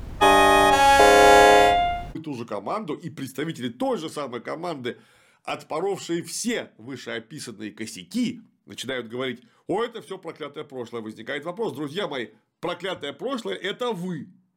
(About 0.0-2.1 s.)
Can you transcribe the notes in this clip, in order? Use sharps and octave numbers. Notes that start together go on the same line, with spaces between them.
G2 D#5 G#5
C#4
G#2 F5